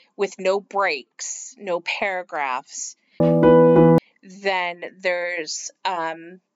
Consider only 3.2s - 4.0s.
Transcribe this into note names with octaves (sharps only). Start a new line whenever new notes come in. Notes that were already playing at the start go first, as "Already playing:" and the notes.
Already playing: E3 B3 D5
E3 B3 B4
E3 B3 B4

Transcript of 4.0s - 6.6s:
then there's um,